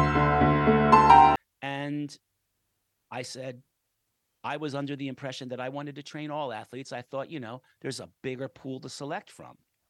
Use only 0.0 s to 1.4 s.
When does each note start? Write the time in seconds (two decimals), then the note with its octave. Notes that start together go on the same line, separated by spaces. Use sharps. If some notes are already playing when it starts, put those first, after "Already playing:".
Already playing: D2 C6 E6
0.15 D3
0.41 D2
0.67 A3
0.92 A3 A5 C6
1.10 G5 A#5